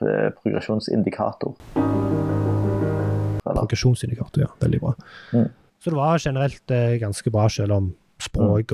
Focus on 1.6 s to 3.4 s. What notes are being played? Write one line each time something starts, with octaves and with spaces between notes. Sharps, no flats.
G#1 C#4 D#4
G3
D#3
G#2
G#1
G3
D#3
G#2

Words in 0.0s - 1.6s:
progresjonsindikator.